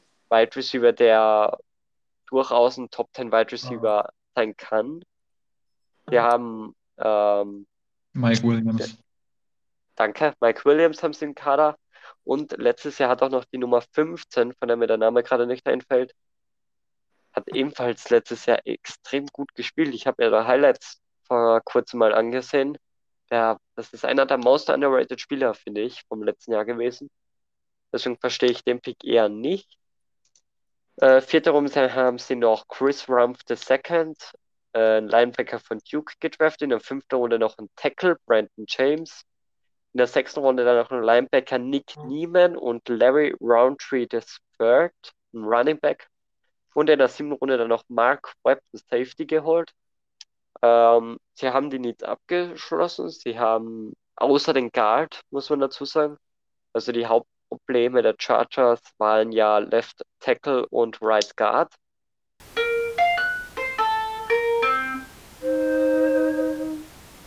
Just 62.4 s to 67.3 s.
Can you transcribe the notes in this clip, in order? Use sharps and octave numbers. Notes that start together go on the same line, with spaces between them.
A#4
F5
F#6
C5
A4
A#4
C4
D#4 C5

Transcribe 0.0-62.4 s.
Wide Receiver, der durchaus ein Top 10 Wide Receiver oh. sein kann. Wir haben ähm, Mike Williams. Danke, Mike Williams haben sie im Kader. Und letztes Jahr hat auch noch die Nummer 15, von der mir der Name gerade nicht einfällt, hat ebenfalls letztes Jahr extrem gut gespielt. Ich habe da Highlights vor kurzem mal angesehen. Der, das ist einer der most underrated Spieler, finde ich, vom letzten Jahr gewesen. Deswegen verstehe ich den Pick eher nicht. Äh, vierte Runde haben sie noch Chris Rumpf II, äh, ein Linebacker von Duke gedraftet. In der fünften Runde noch ein Tackle, Brandon James. In der sechsten Runde dann noch ein Linebacker, Nick Neiman und Larry Roundtree III, ein Running Back. Und in der siebten Runde dann noch Mark Webb, ein Safety, geholt. Ähm, sie haben die Needs abgeschlossen. Sie haben außer den Guard, muss man dazu sagen. Also die Hauptprobleme der Chargers waren ja Left Tackle und Right Guard